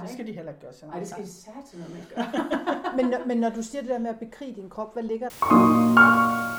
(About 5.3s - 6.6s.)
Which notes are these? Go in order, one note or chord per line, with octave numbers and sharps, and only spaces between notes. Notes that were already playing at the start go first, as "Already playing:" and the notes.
C#6
A#2 F#3 A#3 D#4 C6 D#6
C#6 F6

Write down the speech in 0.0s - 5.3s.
det skal ikke? de heller ikke gøre sådan. Ej, det skal de sat noget med at gøre. Men, når- men når du siger det der med at bekrige din krop, hvad ligger